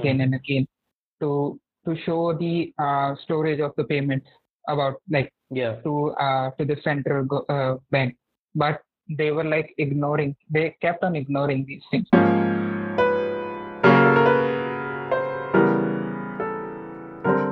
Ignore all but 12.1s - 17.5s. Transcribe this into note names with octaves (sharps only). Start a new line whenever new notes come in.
G#2 F3 A#3 C#4 C#5
B4
C#3 F#3 A#3 C#4 A#4
A#4
A4
A#4
B4
C5
C#3 E3 G3 B3 A#4
A4
D3 G3 C4 A#4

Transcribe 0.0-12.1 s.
again and again, to to show the uh, storage of the payments about like Yeah. to uh, to the central go- uh, bank, but they were like ignoring. They kept on ignoring these things.